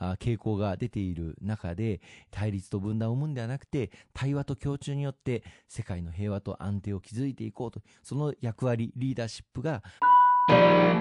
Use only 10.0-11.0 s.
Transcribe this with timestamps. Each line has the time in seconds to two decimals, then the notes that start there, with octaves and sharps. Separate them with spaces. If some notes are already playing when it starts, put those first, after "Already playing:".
10.02 B5 F#6
10.49 D#3 F3 G3 A#3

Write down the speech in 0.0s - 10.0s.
傾向が出ている中で、対立と分断を生むんではなくて、対話と協調によって世界の平和と安定を築いていこうと、その役割、リーダーシップが